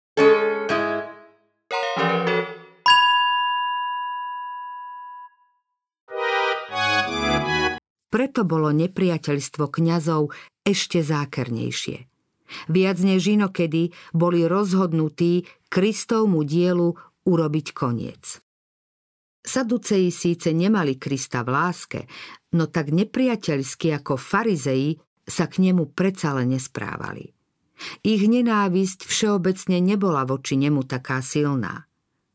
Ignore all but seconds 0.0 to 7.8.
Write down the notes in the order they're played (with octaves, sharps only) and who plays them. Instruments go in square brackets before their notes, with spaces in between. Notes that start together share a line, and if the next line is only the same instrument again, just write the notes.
[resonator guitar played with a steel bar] G#3 C#4 A4
G#2 G#3 E4
[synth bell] A#4 C#5 F#5 A#5 C6
F5
E3 F3 C#4 G4 A#4 D5
B4
F#4 A4 C#5
[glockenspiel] B5 G#6 F7
[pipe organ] G4 A#4 B4 D#5
G#2 C#5 F#5 G#5 C#6 D#6
D2 B3 E4 G#4 D6
D#2 D#3 F#4 G#5 B5